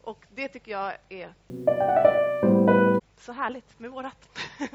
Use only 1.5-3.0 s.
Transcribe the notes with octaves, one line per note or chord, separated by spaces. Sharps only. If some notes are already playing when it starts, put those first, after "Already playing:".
Already playing: C3 F#3 B3
D5
G5
F#5
E5
D5
A2 G3 B3 C5
B4